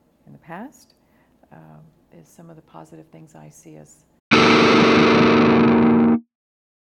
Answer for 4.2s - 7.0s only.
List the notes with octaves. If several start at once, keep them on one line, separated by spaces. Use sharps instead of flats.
A#3 D#4 F#4 G4 A4 A#4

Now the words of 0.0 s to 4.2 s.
in the past um, is some of the positive things I see us